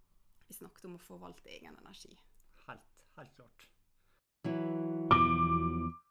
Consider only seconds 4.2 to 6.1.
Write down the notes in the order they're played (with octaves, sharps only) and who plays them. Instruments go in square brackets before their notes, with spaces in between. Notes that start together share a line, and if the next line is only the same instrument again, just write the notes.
[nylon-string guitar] E3 F#3 E4
[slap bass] E2 B2 F3 [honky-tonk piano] D6